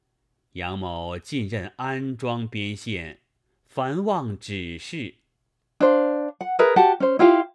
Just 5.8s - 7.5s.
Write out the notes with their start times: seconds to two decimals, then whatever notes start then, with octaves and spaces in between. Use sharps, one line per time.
5.81 D4 C5 F5
6.41 F#5
6.59 G#4 A#4 B4 E5
6.76 F#4 G4 F#5 A5
7.00 C#4 C5
7.19 E4 F4 G4 F5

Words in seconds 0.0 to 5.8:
：“杨某进任安庄边县，烦望指示。”